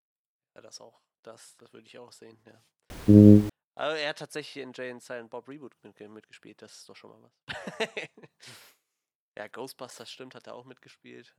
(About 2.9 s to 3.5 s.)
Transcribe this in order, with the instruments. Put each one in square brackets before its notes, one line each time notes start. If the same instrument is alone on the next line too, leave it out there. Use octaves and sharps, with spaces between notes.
[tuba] G#2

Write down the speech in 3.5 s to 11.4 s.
Aber er hat tatsächlich in Jay and Silent Bob Reboot mitgespielt, das ist doch schon mal was. ja, Ghostbusters stimmt, hat er auch mitgespielt.